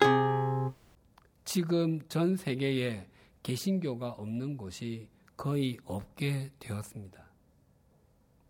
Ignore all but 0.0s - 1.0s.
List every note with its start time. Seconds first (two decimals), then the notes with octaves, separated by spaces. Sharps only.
0.02 C3 G#4